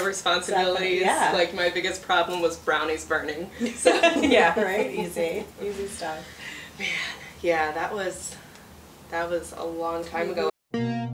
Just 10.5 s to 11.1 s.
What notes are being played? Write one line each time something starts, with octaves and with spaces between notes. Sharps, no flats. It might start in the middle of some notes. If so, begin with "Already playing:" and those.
B2 A#3